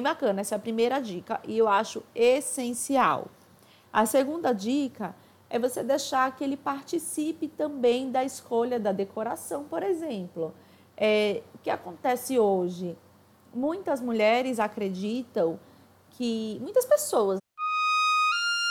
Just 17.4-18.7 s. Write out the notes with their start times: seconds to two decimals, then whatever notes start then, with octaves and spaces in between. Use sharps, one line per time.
17.60 D#6
18.32 F6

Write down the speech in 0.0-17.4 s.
bacana, essa é a primeira dica e eu acho essencial. A segunda dica é você deixar que ele participe também da escolha da decoração, por exemplo. É, o que acontece hoje? Muitas mulheres acreditam que. Muitas pessoas,